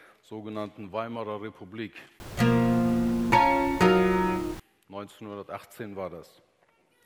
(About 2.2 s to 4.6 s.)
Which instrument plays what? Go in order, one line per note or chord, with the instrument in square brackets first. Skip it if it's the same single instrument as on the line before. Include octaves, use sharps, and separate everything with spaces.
[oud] B2 F3 A#3
[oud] C#4 F4 [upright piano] A5 A#5 C#7
[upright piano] F#3 [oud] D#4 F4 A#4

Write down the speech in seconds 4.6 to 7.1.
1918 war das.